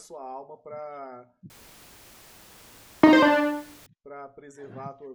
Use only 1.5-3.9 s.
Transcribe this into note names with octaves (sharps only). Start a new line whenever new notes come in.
D#4
C5
D4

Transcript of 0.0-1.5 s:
sua alma pra,